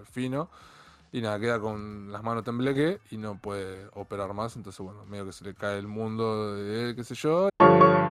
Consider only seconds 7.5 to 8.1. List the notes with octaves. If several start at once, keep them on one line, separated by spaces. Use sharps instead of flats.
G2 D3 F3 C#5 C#6
C#5 C#6